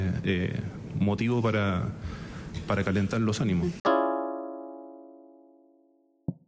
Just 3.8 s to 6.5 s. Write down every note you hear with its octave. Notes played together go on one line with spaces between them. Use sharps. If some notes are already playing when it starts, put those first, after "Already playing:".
C#4 E4 F4 G#4 D5